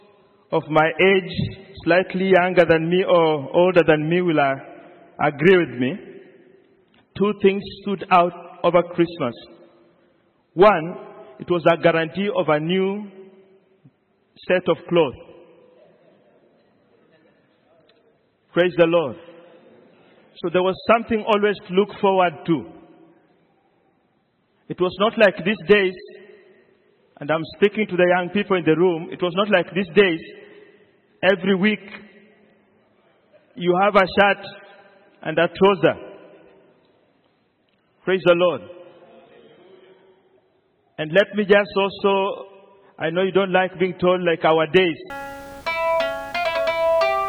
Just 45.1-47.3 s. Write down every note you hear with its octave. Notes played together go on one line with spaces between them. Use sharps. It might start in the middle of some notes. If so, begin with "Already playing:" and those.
Already playing: C#4
E4
C#4
F4
E4
C#4
E4
G4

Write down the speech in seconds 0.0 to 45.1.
of my age, slightly younger than me or older than me, will agree with me. Two things stood out over Christmas. One, it was a guarantee of a new set of clothes. Praise the Lord. So there was something always to look forward to. It was not like these days, and I'm speaking to the young people in the room, it was not like these days, every week you have a shirt and a trouser. Praise the Lord. And let me just also, I know you don't like being told like our days,